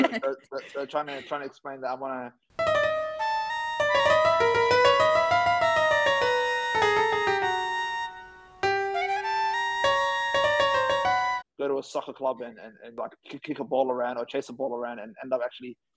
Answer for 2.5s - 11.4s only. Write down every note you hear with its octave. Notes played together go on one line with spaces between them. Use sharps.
E5
D#5
D5
D#5
A5
A#5
D5
B5
C#5 A#5
D5
D#5 B5
E5
A#4
A#4
B4
C#5
D#5
E5
F5
F5
E5 A#5
D#5
D5
C#5
B4
A4
G#4
A4
G#4
G4
F#4 A#5
G4
F5
F#5
G5
G#5
A5
A#5
C#5
C#5
D5
C#5
C5
C#5
F#5 B5